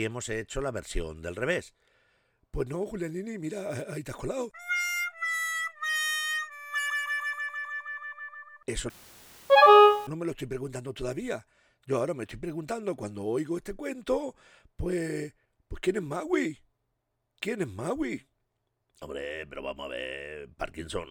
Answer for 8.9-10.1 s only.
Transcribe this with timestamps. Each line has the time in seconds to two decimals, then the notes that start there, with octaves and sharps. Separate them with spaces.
9.50 C#5
9.56 G#5
9.61 D5
9.67 G#4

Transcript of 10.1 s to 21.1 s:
no me lo estoy preguntando todavía. Yo ahora me estoy preguntando, cuando oigo este cuento, pues, pues ¿quién es Maui? ¿Quién es Maui? Hombre, pero vamos a ver, Parkinson